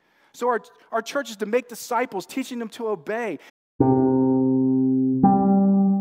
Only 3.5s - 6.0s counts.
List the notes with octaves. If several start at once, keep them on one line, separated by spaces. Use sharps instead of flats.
C3
G3